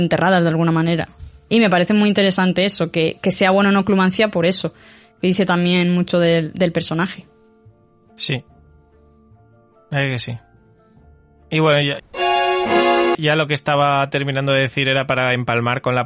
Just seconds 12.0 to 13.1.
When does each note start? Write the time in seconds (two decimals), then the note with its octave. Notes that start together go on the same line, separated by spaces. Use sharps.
12.15 F#4 C#5 F5 G#5
12.66 B3 F4 G#4 C#5 F5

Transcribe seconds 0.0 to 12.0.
enterradas de alguna manera. Y me parece muy interesante eso, que, que sea bueno en oclumancia por eso, que dice también mucho del, del personaje. Sí. Eh que sí. Y bueno,